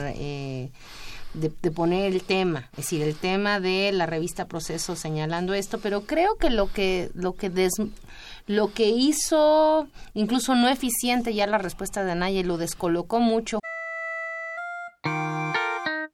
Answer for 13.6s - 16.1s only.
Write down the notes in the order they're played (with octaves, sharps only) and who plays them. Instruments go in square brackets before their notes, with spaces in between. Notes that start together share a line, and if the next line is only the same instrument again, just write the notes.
[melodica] E5
F5
[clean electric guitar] D#3 [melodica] F4 G5 D6
[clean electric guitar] A4 A#4
D#4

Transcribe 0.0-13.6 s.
eh, de, de, poner el tema, es decir, el tema de la revista Proceso señalando esto, pero creo que lo que, lo que des, lo que hizo incluso no eficiente ya la respuesta de Anaya y lo descolocó mucho